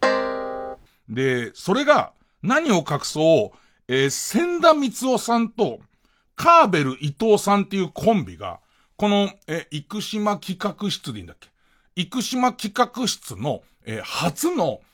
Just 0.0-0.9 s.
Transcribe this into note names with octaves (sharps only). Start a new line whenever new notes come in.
G#3 C4 G4 A#4 D5